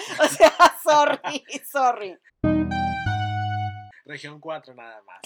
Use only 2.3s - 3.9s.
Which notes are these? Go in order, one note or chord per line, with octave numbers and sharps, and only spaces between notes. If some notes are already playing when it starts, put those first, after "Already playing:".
E2 B2 G3 D#4
G5
G#2 F#5